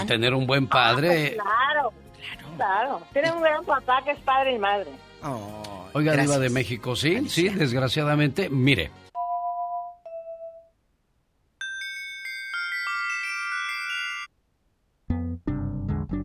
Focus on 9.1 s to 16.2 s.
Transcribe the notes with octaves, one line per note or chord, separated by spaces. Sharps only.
F5 B5
E5
G6
C#7
C#7
C7
F6
B6
D6
E7
D7
F#6
C7
F7
F2 B3
F#1 G2 C3 D4
A#1 E2 D3 G#3
F#1 F#3 D4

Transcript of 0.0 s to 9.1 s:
al tener un buen padre. Claro, claro. Tienen un gran papá que es padre y madre. Oiga, Gracias. Diva de México, sí, sí, desgraciadamente. Mire,